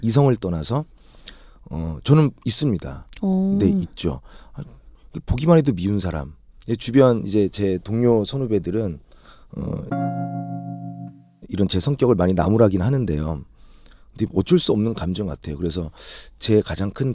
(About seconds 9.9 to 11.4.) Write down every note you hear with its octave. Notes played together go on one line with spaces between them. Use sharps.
B2 F3 C#4 F5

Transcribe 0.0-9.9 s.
이성을 떠나서 어 저는 있습니다. 어. 네 있죠. 아, 보기만 해도 미운 사람. 예, 주변 이제 제 동료 선후배들은 어